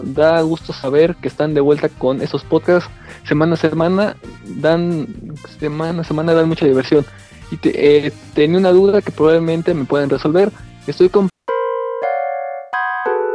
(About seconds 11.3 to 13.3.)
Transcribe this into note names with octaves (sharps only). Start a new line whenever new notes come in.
A#4 C5 B5 C6
C#5 D5 F5 F#5
F#5 B5 C6 D#6 G6 G#6
F#4 G#4 A4 B4 A5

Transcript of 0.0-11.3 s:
Da gusto saber que están de vuelta con esos podcasts semana a semana. Dan semana a semana dan mucha diversión. Y eh, tenía una duda que probablemente me pueden resolver. Estoy,